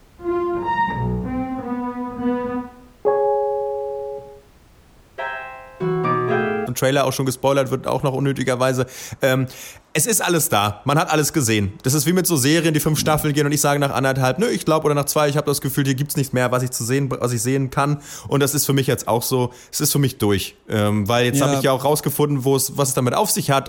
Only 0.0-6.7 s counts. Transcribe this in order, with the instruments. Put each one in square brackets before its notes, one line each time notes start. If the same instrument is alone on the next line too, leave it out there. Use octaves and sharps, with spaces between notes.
[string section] F4
A#5
B1
C4
B3
B3
[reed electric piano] G#4 C#5 G#5
[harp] C5 E5 G5 G#5 A#5
E3 F#4
B2 D#4 D6
A2 G#4 E5 F5 G5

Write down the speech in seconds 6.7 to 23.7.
im Trailer auch schon gespoilert wird, auch noch unnötigerweise. Ähm, es ist alles da. Man hat alles gesehen. Das ist wie mit so Serien, die fünf Staffeln gehen und ich sage nach anderthalb, nö, ich glaube oder nach zwei, ich habe das Gefühl, hier gibt's nichts mehr, was ich zu sehen, was ich sehen kann. Und das ist für mich jetzt auch so. Es ist für mich durch, ähm, weil jetzt ja. habe ich ja auch rausgefunden, wo es, was es damit auf sich hat.